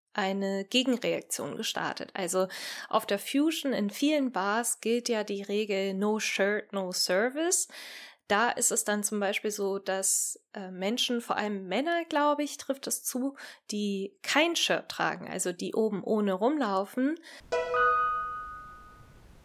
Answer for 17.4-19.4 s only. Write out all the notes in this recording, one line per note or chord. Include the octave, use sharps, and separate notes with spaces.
B4 E5
D#6 F#6